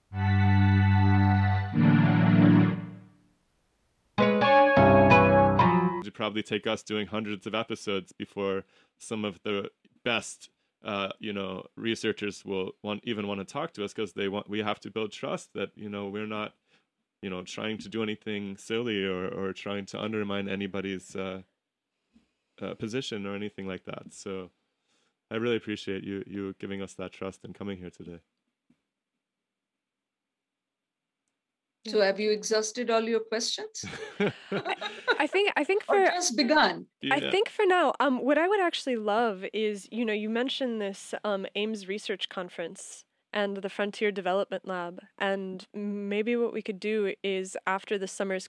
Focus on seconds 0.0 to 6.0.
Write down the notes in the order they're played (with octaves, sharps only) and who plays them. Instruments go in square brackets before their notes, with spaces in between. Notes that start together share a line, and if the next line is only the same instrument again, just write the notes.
[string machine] G2 F#5 A5 B6
A2 D3 E3 F#3 A#3 D4
[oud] G#3 B4 C#5
[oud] D4 [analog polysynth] C#5 G#5
[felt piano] C2 G2 [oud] C#4
[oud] E3 B4
[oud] F3 F#3 [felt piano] G#5 A#5 B5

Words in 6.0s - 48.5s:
to probably take us doing hundreds of episodes before some of the best uh, you know researchers will want even want to talk to us because they want we have to build trust that you know we're not you know trying to do anything silly or or trying to undermine anybody's uh, uh, position or anything like that so i really appreciate you you giving us that trust and coming here today So have you exhausted all your questions? I think I think for or just begun. Yeah. I think for now, um, what I would actually love is, you know, you mentioned this um, Ames Research Conference and the Frontier Development Lab, and maybe what we could do is after the summer's